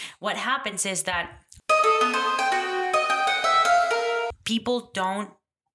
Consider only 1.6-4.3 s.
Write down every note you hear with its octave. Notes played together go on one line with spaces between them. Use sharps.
D#5
A4
B3
C5
G5
F#4
D#5
G5
F#5
E5
F5
A#4